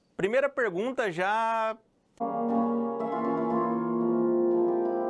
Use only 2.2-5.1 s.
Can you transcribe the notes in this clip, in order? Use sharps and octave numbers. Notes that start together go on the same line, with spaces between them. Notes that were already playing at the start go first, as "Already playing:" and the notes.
Already playing: C#3 G3 A#3 C#4 F5
C#3 G3 A#3 C#4
E3 A#3 C#4 E5
F4
C#4
E4
E3 A#3 C#4 F4
C3 F3 G#3 C4
C3 F3 G#3 C4 E4
G4
E4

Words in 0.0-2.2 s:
primeira pergunta já